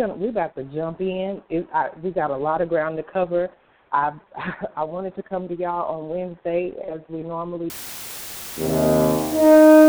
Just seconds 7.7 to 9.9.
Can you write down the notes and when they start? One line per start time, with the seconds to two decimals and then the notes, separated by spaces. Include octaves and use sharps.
8.57 D#2 C3
9.33 D#4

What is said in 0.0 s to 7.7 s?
gonna we're about to jump in. It, I, we got a lot of ground to cover. I I wanted to come to y'all on Wednesday as we normally